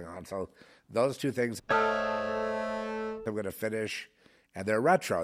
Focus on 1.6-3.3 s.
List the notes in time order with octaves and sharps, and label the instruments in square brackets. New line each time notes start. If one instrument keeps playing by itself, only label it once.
[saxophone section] A3 [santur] A4 [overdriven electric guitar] C5 D#5 [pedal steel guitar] C#5 D#6 F6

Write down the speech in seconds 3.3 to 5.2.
I'm going to finish, and they're retro.